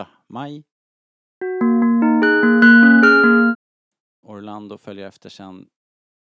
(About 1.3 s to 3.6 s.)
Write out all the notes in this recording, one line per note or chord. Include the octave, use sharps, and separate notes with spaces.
F#4
A#3
A#3
D#4
G#4 F#6
A#3
A#3 F#6
C#4
G#4 F6
A#3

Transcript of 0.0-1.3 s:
maj.